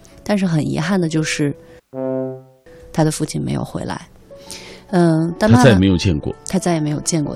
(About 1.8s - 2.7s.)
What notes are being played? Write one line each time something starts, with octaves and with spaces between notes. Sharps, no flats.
C3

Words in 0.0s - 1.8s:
但是很遗憾的就是，